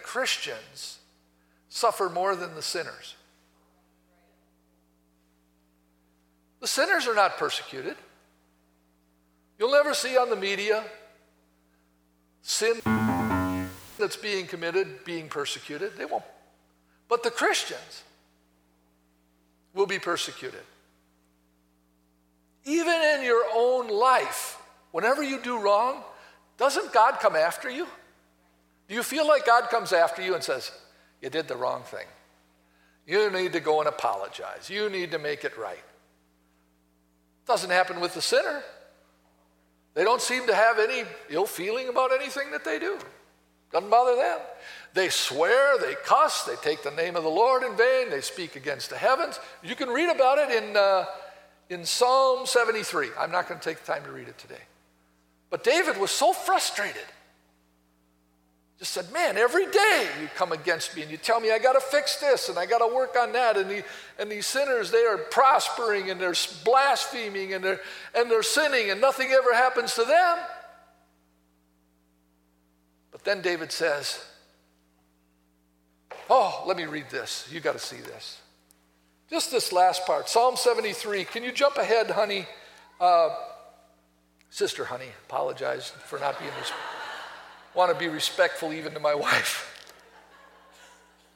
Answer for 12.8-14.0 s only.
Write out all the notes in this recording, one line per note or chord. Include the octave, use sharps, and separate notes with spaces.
A2
A2
F2
A2
F#2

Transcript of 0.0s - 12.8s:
Christians suffer more than the sinners. The sinners are not persecuted. You'll never see on the media sin